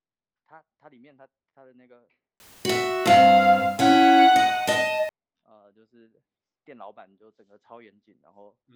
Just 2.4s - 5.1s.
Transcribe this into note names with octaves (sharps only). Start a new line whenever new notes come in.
F#4 E5
G2 C4 F5
C#4 E4 F#5
D#5
D#5 A5